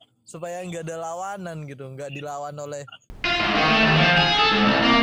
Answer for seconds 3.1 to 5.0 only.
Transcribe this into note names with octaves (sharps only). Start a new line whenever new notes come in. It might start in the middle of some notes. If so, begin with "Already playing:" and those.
F4
G#2
D#3
A3
D#2
F3
G#4
A4
G#2
C2
A#3